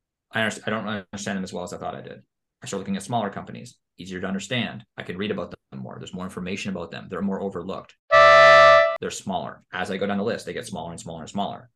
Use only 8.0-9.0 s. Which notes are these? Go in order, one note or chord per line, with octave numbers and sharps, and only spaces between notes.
D5 E5